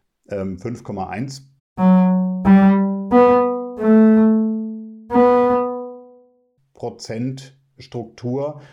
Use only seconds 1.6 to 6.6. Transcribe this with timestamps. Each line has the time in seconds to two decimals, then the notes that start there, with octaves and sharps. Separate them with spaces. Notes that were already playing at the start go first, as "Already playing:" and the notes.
1.79 F#3
2.45 G3
3.12 B3
3.79 A3
5.12 B3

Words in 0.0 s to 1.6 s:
5,1 ähm,